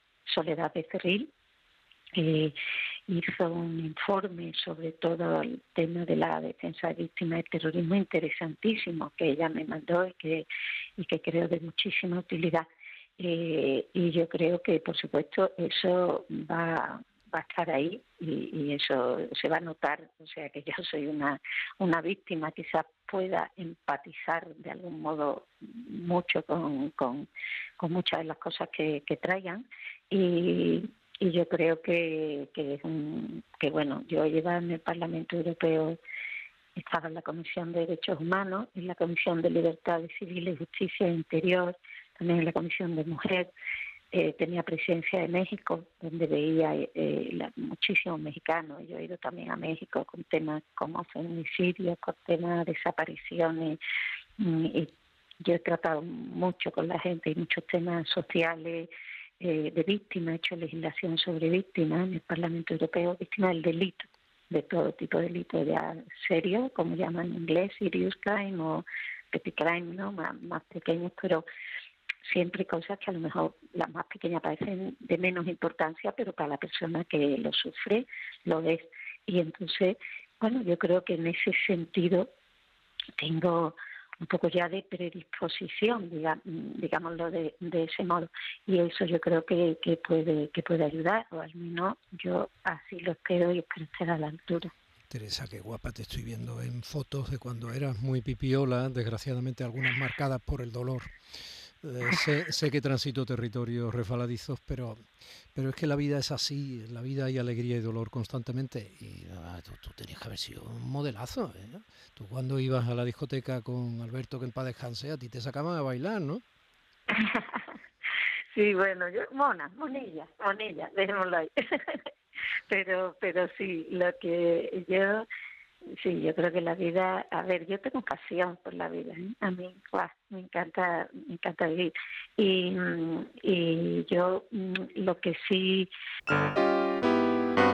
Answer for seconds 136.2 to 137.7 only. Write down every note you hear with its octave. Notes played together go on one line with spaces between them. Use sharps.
G1 D3 F6 E7
G3 C#4 F4 G4 D#5
G#2 B3 E4 G4
G2 B3 C4 F#4 F#6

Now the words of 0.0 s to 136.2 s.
Soledad de Cerril eh, hizo un informe sobre todo el tema de la defensa de víctimas del terrorismo interesantísimo que ella me mandó y que, y que creo de muchísima utilidad. Eh, y yo creo que, por supuesto, eso va, va a estar ahí y, eso se va a notar. O sea, que yo soy una, una víctima, quizás pueda empatizar de algún modo mucho con, con, muchas de las cosas que, que traigan. Y, y yo creo que, que es un, que bueno, yo llevaba en el Parlamento Europeo, estaba en la Comisión de Derechos Humanos, en la Comisión de Libertades Civiles, Justicia e Interior, también en la Comisión de Mujer, eh, tenía presencia de México, donde veía eh, la, muchísimos mexicanos. Yo he ido también a México con temas como feminicidios, con temas de desapariciones. Mm, y yo he tratado mucho con la gente y muchos temas sociales, eh, de víctimas, he hecho legislación sobre víctimas en el Parlamento Europeo, víctimas del delito, de todo tipo de delito, ya serio, como llaman en inglés, serious crime o petty crime, ¿no? más pequeños, pero siempre cosas que a lo mejor las más pequeñas parecen de menos importancia, pero para la persona que lo sufre lo es. Y entonces, bueno, yo creo que en ese sentido tengo un poco ya de predisposición, digámoslo de, de ese modo. Y eso yo creo que, que, puede, que puede ayudar, o al menos yo así lo espero y espero estar a la altura. Teresa, qué guapa te estoy viendo en fotos de cuando eras muy pipiola, desgraciadamente algunas marcadas por el dolor. Eh, sé, que transito territorios refaladizos, pero, pero es que la vida es así, la vida hay alegría y dolor constantemente. Y ah, tú, tenías que haber sido un modelazo. ¿eh? Tú cuando ibas a la discoteca con Alberto, que en paz a ti te sacaban a bailar, ¿no? sí, bueno, yo, mona, monilla, monilla, dejémoslo ahí. pero, pero sí, lo que yo Sí, yo creo que la vida, a ver, yo tengo pasión por la vida, ¿eh? a mí me encanta, me encanta vivir y, y yo mm, lo que sí